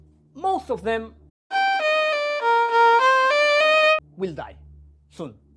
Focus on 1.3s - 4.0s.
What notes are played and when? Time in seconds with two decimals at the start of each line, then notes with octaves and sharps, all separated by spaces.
1.52 G5
1.82 D#5
2.12 D5
2.42 A#4
2.71 A#4
3.01 C5
3.30 D5
3.60 D#5